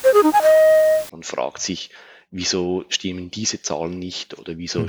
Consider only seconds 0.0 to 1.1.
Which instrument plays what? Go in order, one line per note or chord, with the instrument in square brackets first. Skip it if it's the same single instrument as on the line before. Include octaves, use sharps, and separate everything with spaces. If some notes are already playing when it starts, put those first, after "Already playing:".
[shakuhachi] C5
G#4
D#4
G#5
D#5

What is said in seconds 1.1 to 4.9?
Man fragt sich, wieso stimmen diese Zahlen nicht oder wieso mhm.